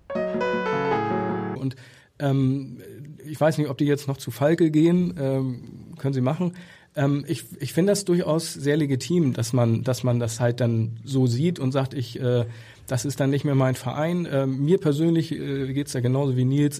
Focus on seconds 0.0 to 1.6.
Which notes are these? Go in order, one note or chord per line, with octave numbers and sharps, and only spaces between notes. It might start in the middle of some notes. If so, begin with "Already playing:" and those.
C#5
F#3 D#5
F#3
B4
F#3
A4
C#3
A4
A2 G#4
F#3
F#3